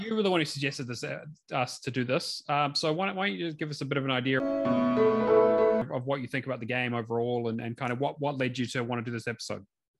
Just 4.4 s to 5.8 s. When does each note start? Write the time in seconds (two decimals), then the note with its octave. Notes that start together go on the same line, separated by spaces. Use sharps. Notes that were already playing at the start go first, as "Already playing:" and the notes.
Already playing: C#4 E4
4.65 B2
4.97 A3
5.20 B4
5.27 A3 E4 A4
5.58 A3